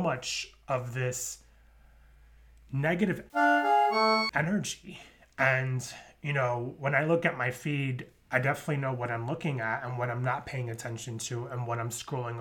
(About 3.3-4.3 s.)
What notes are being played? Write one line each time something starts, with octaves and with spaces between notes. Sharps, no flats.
D4 F5
G#4 F5
A3 C#6